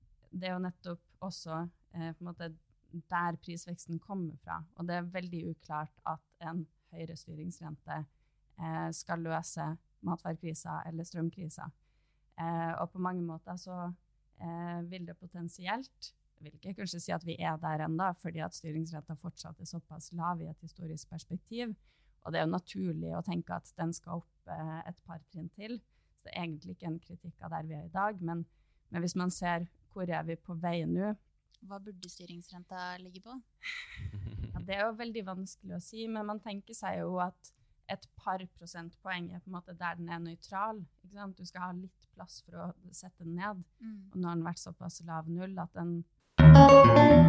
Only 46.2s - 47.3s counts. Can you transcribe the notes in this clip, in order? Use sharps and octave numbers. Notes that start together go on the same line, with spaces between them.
D#2
C#4
C#5
A#2
D4
E2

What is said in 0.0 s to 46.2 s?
det er jo nettopp også eh, måte der prisveksten kommer fra. Og det er veldig uklart at en høyere styringsrente eh, skal løse matvarekrisa eller strømkrisa. Eh, og på mange måter så vil det potensielt jeg vil ikke kanskje si at vi er der ennå, fordi at styringsrenta fortsatt er såpass lav i et historisk perspektiv. Og det er jo naturlig å tenke at den skal opp et par trinn til. Så det er egentlig ikke en kritikk av der vi er i dag. Men, men hvis man ser hvor er vi på vei nå Hva burde styringsrenta ligge på? Ja, det er jo veldig vanskelig å si, men man tenker seg jo at et par prosentpoeng er på en måte der den er nøytral. Du skal ha litt plass for å sette den ned. Mm. Og nå har den vært såpass lav null at den